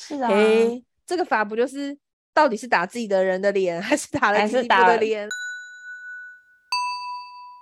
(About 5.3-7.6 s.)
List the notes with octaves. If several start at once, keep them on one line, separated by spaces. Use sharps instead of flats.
F#6
B5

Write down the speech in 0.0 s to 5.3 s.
是啊，这个法不就是到底是打自己的人的脸，还是打了经济部的脸？